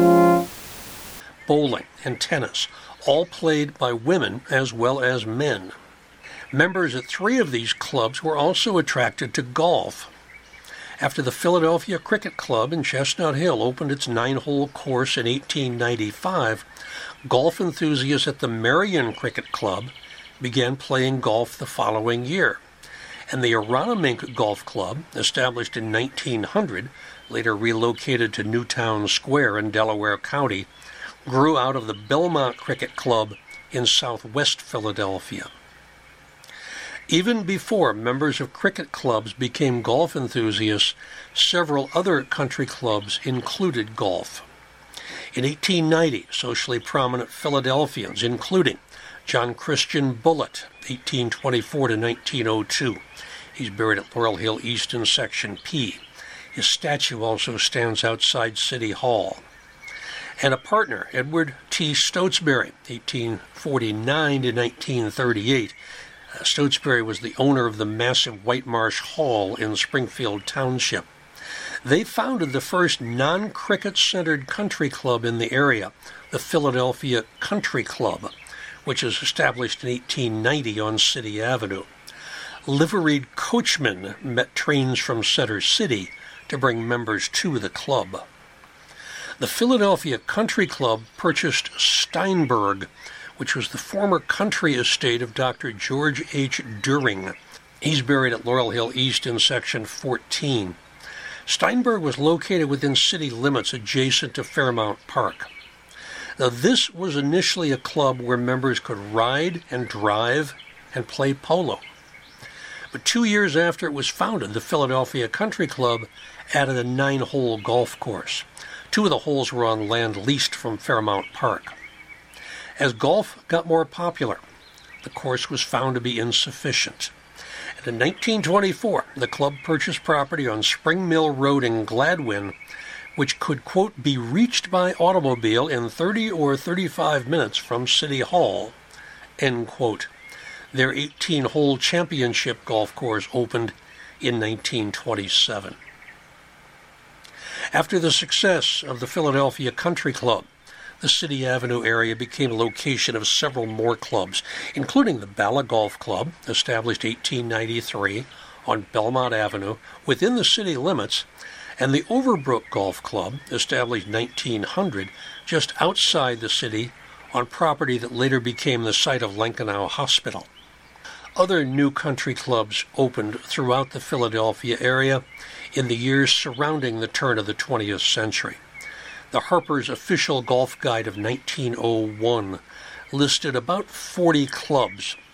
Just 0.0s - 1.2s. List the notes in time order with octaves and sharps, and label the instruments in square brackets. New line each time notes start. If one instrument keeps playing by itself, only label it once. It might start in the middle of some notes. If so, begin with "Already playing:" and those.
Already playing: [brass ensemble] F3 G#3 C#4 F4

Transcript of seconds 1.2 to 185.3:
bowling, and tennis, all played by women as well as men. Members at three of these clubs were also attracted to golf. After the Philadelphia Cricket Club in Chestnut Hill opened its nine hole course in 1895, golf enthusiasts at the Merion Cricket Club began playing golf the following year. And the Aronimink Golf Club, established in 1900, later relocated to Newtown Square in Delaware County, grew out of the Belmont Cricket Club in southwest Philadelphia. Even before members of cricket clubs became golf enthusiasts, several other country clubs included golf. In 1890, socially prominent Philadelphians, including John Christian Bullitt, 1824 to 1902, he's buried at Laurel Hill East in Section P. His statue also stands outside City Hall and a partner, Edward T. Stotesbury, 1849 to 1938. Uh, Stotesbury was the owner of the massive White Marsh Hall in Springfield Township. They founded the first non cricket centered country club in the area, the Philadelphia Country Club, which was established in 1890 on City Avenue. Liveried coachmen met trains from Center City to bring members to the club. The Philadelphia Country Club purchased Steinberg, which was the former country estate of Dr. George H. During. He's buried at Laurel Hill East in Section 14. Steinberg was located within city limits adjacent to Fairmount Park. Now, this was initially a club where members could ride and drive and play polo. But two years after it was founded, the Philadelphia Country Club added a nine hole golf course. Two of the holes were on land leased from Fairmount Park. As golf got more popular, the course was found to be insufficient. And in 1924, the club purchased property on Spring Mill Road in Gladwyne, which could, quote, be reached by automobile in 30 or 35 minutes from City Hall, end quote. Their 18 hole championship golf course opened in 1927. After the success of the Philadelphia Country Club, the City Avenue area became a location of several more clubs, including the Bala Golf Club, established 1893 on Belmont Avenue within the city limits, and the Overbrook Golf Club, established 1900 just outside the city on property that later became the site of Lankenau Hospital. Other new country clubs opened throughout the Philadelphia area in the years surrounding the turn of the 20th century. The Harper's Official Golf Guide of 1901 listed about 40 clubs